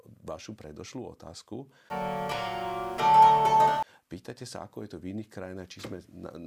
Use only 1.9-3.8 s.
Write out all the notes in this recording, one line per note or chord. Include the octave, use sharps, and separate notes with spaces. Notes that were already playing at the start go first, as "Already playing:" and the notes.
Already playing: D3 F#3 A#3
A#2 F#3 A#3
D3 F#3 A3 A#4
A4
A#4
A4
D#4
D4